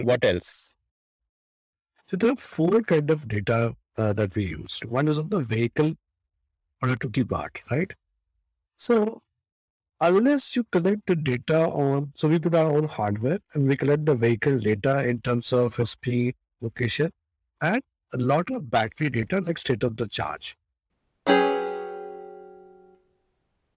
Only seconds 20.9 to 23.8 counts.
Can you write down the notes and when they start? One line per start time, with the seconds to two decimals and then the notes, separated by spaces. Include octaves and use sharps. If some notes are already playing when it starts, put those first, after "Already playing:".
21.27 F#3 C#4 G4 G#4 B4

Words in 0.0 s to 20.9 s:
What else? So there are four kind of data uh, that we use. One is on the vehicle productivity part, right? So unless you collect the data on, so we put our own hardware and we collect the vehicle data in terms of speed, location, and a lot of battery data like state of the charge.